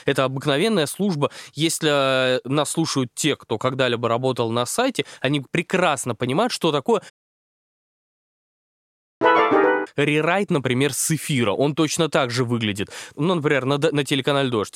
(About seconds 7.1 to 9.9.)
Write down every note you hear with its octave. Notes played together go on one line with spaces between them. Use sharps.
E4 G#4 A4 B4 E5 B5
A4 D5 F5 C#6
D4 D#4 G4 G#4 A#4
B4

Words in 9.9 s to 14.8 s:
рерайт, например, с эфира. Он точно так же выглядит. Ну, например, на, на телеканале «Дождь».